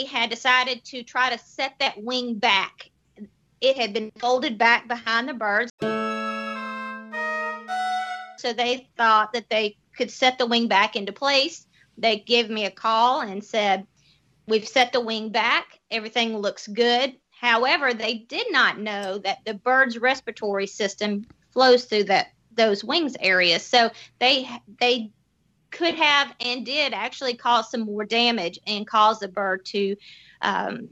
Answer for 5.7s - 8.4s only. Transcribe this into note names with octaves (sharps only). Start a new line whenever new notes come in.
A3 C#5 E6
C5
A#4 D#5
E5 F#5